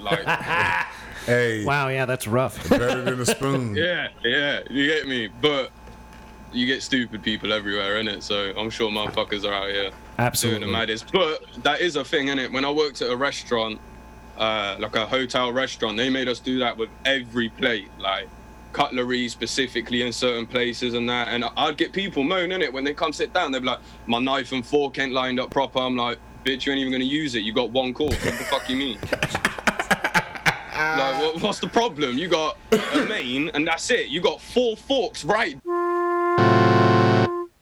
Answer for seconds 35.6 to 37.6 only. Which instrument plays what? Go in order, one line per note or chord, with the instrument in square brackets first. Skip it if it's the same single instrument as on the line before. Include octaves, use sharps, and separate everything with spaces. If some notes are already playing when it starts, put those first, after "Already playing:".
[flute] F4
[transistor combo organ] A2 C3 F#3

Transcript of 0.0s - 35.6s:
Like, hey, wow yeah that's rough better than a spoon. yeah, yeah, you get me. But you get stupid people everywhere in it, so I'm sure motherfuckers are out here doing absolutely the maddest. But that is a thing in it. When I worked at a restaurant, uh, like a hotel restaurant, they made us do that with every plate, like cutlery specifically in certain places and that. And I'd get people moaning it when they come sit down. They'd be like, "My knife and fork ain't lined up proper." I'm like, "Bitch, you ain't even gonna use it. You got one course. What the fuck you mean?" Like, ah. what, what's the problem? You got a main, and that's it. You got four forks right